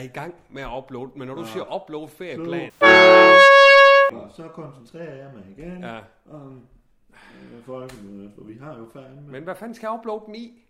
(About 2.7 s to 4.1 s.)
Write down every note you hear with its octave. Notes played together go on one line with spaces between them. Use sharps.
A2 F#3 C#5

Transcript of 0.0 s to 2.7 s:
i gang med at uploade, men når du Nå. siger upload ferieplanen...